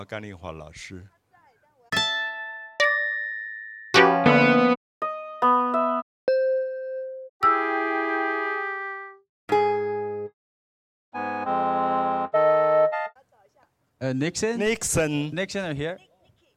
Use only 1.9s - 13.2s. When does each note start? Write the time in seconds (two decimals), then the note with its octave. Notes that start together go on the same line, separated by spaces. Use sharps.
1.92 E5 A5 A6
2.80 D5 A6 A#6
3.94 F3 C#4 F#4 G4 B4
4.26 D3 A#3 B3
5.02 D#5
5.42 B3
5.74 E5
6.28 C5
7.43 E4 G4 G#4 G5 E6
9.49 G#2 G#4
11.14 G#2 B3 G#5
11.45 F2 G#3 C4
12.34 D#3 A4 D#5
12.92 D#5 F5 A5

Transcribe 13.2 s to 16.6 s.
呃，Nixon，Nixon，Nixon here。